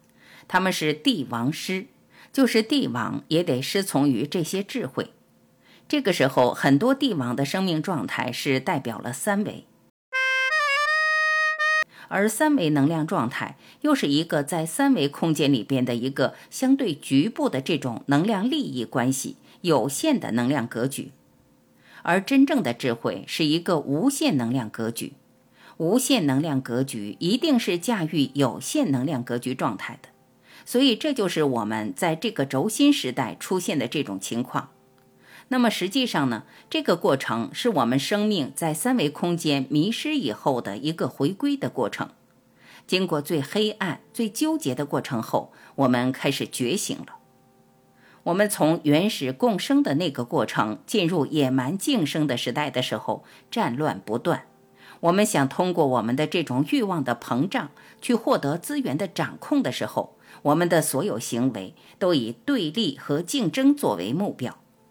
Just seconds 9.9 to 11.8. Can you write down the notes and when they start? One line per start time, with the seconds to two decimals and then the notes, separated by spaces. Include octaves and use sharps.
10.14 C5
10.51 D#5
10.60 D5
10.68 C#5
10.77 D5
10.86 D#5
11.60 D#5